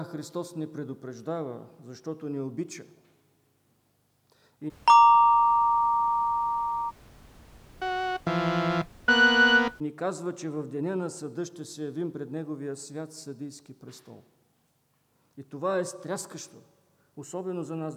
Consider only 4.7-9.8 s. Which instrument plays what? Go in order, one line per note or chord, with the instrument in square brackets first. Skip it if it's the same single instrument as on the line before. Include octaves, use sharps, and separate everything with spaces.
[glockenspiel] A#5 D6
[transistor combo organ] F#4
E3 F3
[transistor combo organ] A#3 B3 [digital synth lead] F#6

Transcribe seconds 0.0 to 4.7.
Христос ни предупреждава, защото ни обича. И